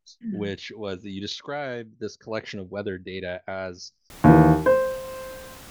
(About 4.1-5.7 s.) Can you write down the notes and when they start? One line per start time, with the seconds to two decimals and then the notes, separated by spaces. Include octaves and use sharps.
4.24 D#2 E3
4.66 C5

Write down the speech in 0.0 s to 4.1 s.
mm-hmm. which was that you described this collection of weather data as